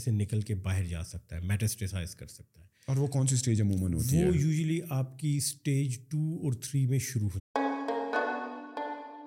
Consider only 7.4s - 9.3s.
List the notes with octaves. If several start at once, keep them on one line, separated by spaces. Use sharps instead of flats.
C#4
A#3
B3 D4 F#4
D4